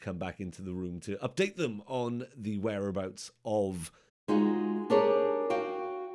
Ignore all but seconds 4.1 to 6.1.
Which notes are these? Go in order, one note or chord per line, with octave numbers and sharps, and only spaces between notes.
G#3 D#4 F4 F#4
D4 G4 G#4 A#4 C#5
F#4 F5 G5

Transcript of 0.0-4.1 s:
come back into the room to update them on the whereabouts of